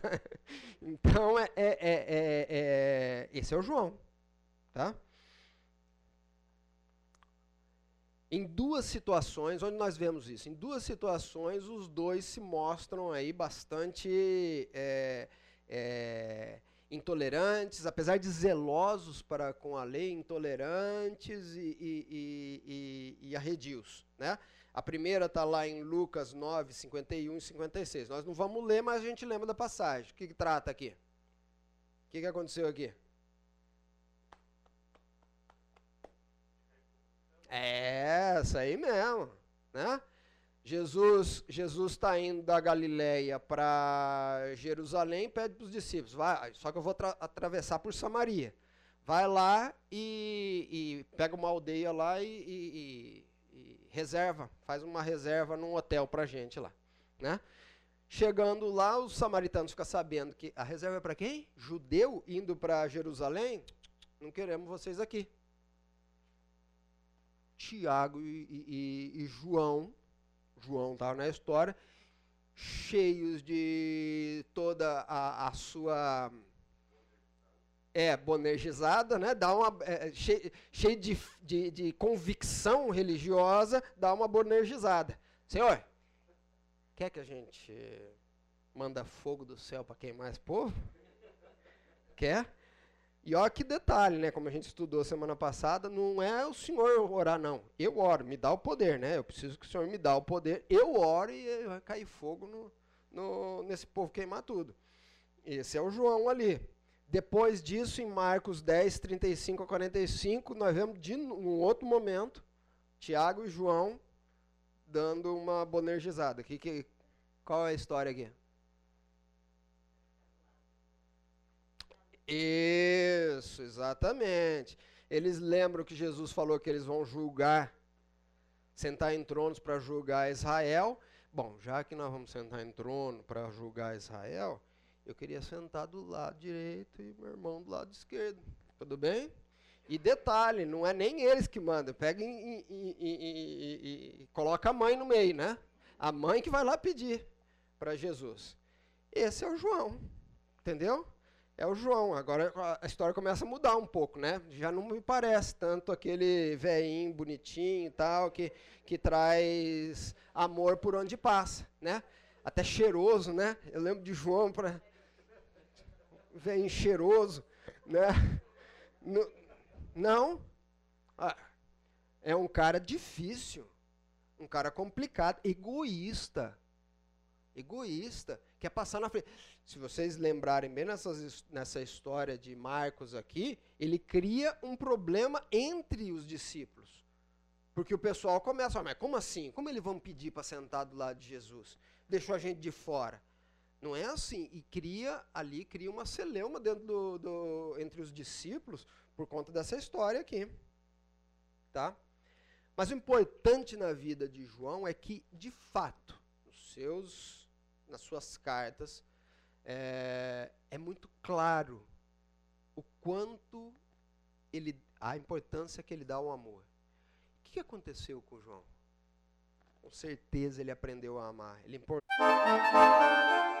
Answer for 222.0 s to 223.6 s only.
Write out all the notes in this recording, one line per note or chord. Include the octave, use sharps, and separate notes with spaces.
G5
C4 D#4 A4
A5
A3 A#5
A5
C4 D#4 A4
A5
D4 G5
F4 A4